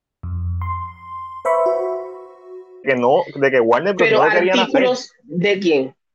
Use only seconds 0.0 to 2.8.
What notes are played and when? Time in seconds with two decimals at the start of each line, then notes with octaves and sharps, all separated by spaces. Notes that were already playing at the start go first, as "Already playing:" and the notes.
0.23 F2
0.62 C6
1.45 B4 C5 E5 B5 C#6
1.66 F#4